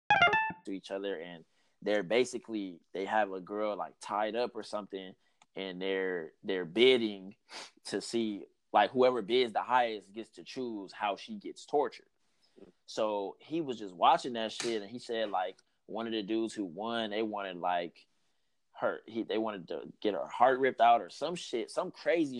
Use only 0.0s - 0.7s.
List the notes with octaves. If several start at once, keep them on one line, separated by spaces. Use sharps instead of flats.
G#5
G5
F5
G#4
A5